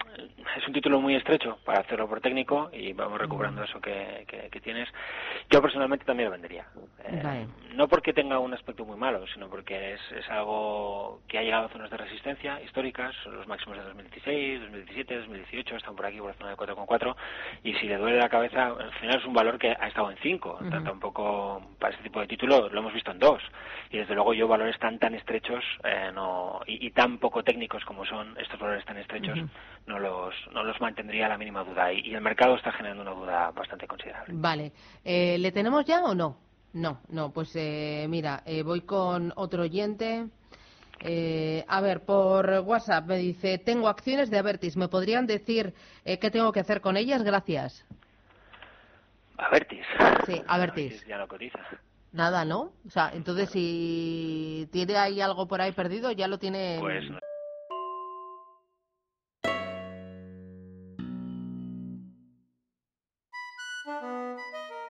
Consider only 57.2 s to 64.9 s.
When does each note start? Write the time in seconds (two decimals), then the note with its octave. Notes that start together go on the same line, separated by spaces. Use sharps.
57.22 D5
57.70 F#4 E5 C6 F7
59.44 F#2 C#5 E5
60.99 B1
63.34 B5
63.58 F#6
63.87 D4
64.01 B3
64.37 B5
64.53 D#5
64.70 A#4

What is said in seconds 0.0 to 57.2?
es un título muy estrecho para hacerlo por técnico y vamos recuperando eso que, que- que tienes. Yo personalmente también lo vendería. Eh, Vale. No porque tenga un aspecto muy malo, sino porque es, es algo que ha llegado a zonas de resistencia históricas, son los máximos de 2016, 2017, 2018, están por aquí por la zona de 4,4 y si le duele la cabeza, al final es un valor que ha estado en 5, Ujú. tampoco para este tipo de título lo hemos visto en 2 y desde luego yo valores tan tan estrechos eh, no y, y tan poco técnicos como son estos valores tan estrechos no los no los mantendría la mínima duda y, y el mercado está generando una duda bastante considerable. Vale. Eh, ¿Le tenemos ya o no? No, no, pues eh, mira, eh, voy con otro oyente. Eh, a ver, por WhatsApp me dice, tengo acciones de Avertis, ¿me podrían decir eh, qué tengo que hacer con ellas? Gracias. Avertis. Sí, Avertis. Ya no cotiza. Nada, ¿no? O sea, entonces si tiene ahí algo por ahí perdido, ya lo tiene Pues no